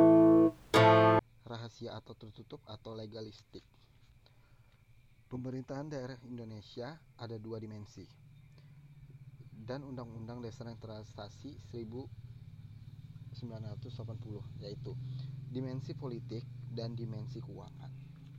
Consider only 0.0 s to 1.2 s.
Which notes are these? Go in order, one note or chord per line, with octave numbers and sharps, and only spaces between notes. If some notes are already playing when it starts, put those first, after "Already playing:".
Already playing: A2 E3 A3
A2 F3 A3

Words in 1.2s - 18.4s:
rahasia atau tertutup atau legalistik. Pemerintahan daerah Indonesia ada dua dimensi dan Undang-Undang Desentralisasi 1980 yaitu dimensi politik dan dimensi keuangan.